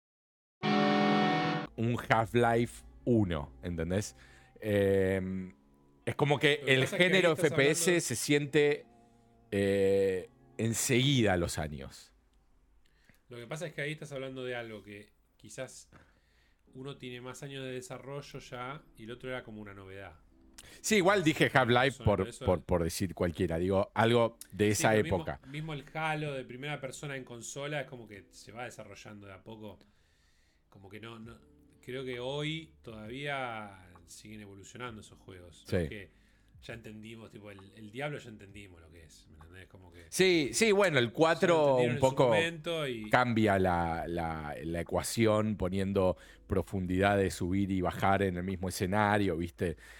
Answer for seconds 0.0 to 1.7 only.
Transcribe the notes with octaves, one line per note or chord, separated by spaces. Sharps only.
D#3 E3 G#3 D4 F#4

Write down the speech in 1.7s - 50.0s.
un Half-Life 1, ¿entendés? Em, es como que el género FPS se siente eh, enseguida a los años. Lo que pasa es que ahí estás hablando de algo que quizás uno tiene más años de desarrollo ya y el otro era como una novedad. Sí, igual dije Half-Life por, por, decir cualquiera, digo algo de esa época. Mismo, el Halo de primera persona en consola es como que se va desarrollando de a poco. Como que no, no creo que hoy todavía siguen evolucionando esos juegos. Sí ya entendimos, tipo, el, diablo ya entendimos lo que es, ¿me entendés? Como que, sí, sí, bueno, el 4 un poco cambia la, ecuación poniendo profundidad de subir y bajar en el mismo escenario, ¿viste?